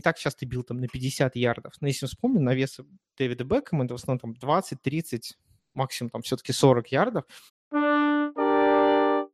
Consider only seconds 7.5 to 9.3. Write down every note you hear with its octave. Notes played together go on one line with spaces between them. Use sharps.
D4
D4 G4 A#4 D5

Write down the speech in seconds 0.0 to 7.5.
так часто бил там на 50 ярдов. Но если вспомним, на вес Дэвида Бекхэма это в основном там 20, 30, максимум там все-таки 40 ярдов.